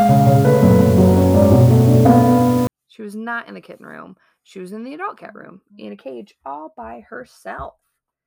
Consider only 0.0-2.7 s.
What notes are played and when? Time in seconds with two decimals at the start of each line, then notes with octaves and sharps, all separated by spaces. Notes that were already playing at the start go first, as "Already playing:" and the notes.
Already playing: G#3 F5
0.09 C#3
0.26 C#3
0.45 A3 B4
0.63 F#2
0.80 F#2
0.98 F#3 C#5
1.15 C#4 C#5
1.34 G#2 D5
1.52 B2
1.70 A3
1.88 D4
2.05 B3 F5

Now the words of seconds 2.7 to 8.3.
She was not in the kitten room. She was in the adult cat room in a cage all by herself.